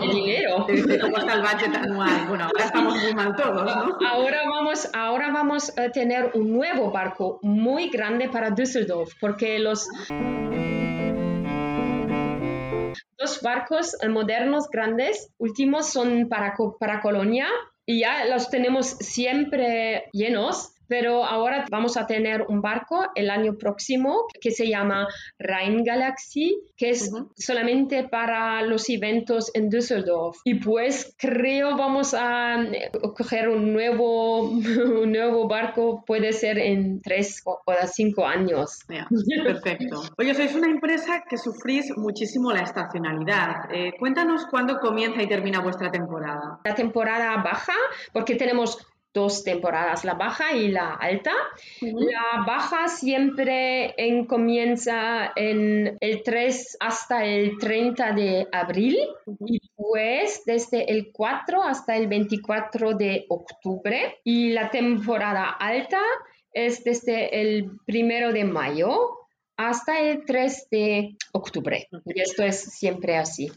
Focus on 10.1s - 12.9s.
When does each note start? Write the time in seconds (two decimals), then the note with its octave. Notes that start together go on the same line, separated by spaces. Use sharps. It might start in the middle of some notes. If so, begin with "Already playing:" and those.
Already playing: D3
10.20 B3
10.35 A3
10.46 A3
10.51 E3 B3
10.67 A3 C4
10.82 B3
10.99 A3 C4
11.14 F3
11.46 D3
11.77 B3
11.88 B3
11.98 A3
12.09 D3 B3
12.25 B3
12.40 C3 D4 F4
12.72 F4 A4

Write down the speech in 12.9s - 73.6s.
dos barcos modernos grandes últimos son para, para Colonia y ya los tenemos siempre llenos pero ahora vamos a tener un barco el año próximo que se llama Rhein Galaxy, que es solamente para los eventos en Düsseldorf. Y pues creo vamos a eh, coger un nuevo, un nuevo barco, puede ser en tres o cinco años. perfecto. Oye, sois una empresa que sufrís muchísimo la estacionalidad. Eh, cuéntanos cuándo comienza y termina vuestra temporada. La temporada baja, porque tenemos dos temporadas, la baja y la alta. La baja siempre comienza en el 3 hasta el 30 de abril y pues desde el 4 hasta el 24 de octubre. Y la temporada alta es desde el 1 de mayo hasta el 3 de octubre. Y esto es siempre así.